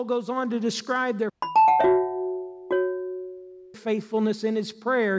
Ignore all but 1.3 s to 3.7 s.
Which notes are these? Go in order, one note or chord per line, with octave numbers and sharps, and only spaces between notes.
B5
A5
F#5
F#4 C#5 E5
F#4 C#5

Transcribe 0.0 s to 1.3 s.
goes on to describe their